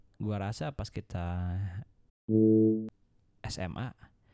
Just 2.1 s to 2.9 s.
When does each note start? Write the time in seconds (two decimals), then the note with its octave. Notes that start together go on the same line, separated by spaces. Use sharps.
2.29 A2